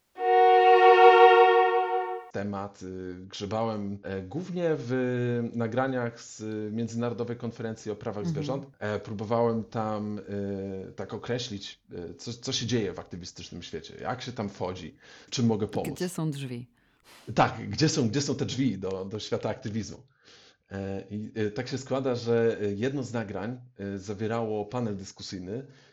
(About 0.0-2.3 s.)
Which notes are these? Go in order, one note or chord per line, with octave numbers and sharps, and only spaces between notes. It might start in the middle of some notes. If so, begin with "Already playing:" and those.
F#4 A#4